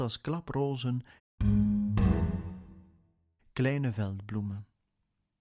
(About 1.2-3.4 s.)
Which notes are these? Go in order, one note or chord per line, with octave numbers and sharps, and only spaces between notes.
G#2
F#2
E2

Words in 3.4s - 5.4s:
kleine veldbloemen.